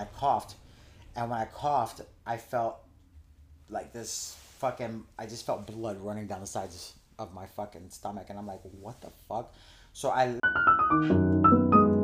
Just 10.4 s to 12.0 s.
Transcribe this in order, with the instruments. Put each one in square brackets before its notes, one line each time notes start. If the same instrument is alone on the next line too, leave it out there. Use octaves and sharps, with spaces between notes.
[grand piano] F#6
F6
E6
D#6
[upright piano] D#3 [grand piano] D6
[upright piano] F#2
D#3
[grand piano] E6
[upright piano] B3
[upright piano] G#3 [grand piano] D#6